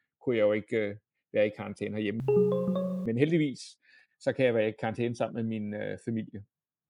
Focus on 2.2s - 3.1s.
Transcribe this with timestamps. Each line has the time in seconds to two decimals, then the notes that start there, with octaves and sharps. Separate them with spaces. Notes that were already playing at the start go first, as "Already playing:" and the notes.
Already playing: C3
2.28 G#4
2.36 F#3
2.52 C5
2.68 F#3
2.75 C#5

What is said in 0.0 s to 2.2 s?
kunne jeg jo ikke øh, være i karantæne herhjemme.